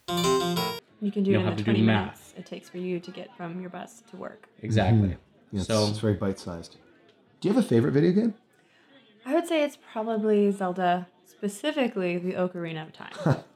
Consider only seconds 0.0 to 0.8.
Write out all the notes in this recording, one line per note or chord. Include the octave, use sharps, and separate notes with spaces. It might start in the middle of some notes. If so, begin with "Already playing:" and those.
F3
D5
C3 C5
F3
A2 A#4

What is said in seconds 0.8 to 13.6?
You can do You it in the to do 20 math. minutes it takes for you to get from your bus to work. Exactly. Mm. Yeah, it's, so it's very bite-sized. Do you have a favorite video game? I would say it's probably Zelda, specifically the Ocarina of Time.